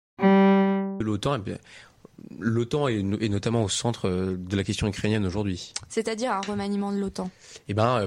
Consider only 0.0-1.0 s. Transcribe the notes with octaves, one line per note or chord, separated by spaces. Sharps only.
G3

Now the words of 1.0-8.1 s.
l'OTAN? L'OTAN est, notamment au centre de la question ukrainienne aujourd'hui. C'est-à-dire un remaniement de l'OTAN Eh ben, euh,